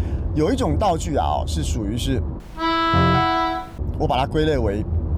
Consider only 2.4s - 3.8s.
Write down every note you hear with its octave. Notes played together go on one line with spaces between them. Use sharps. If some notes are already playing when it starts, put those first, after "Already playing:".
E4
F2 C3
F#5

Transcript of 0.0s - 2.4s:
有一种道具啊，是属于是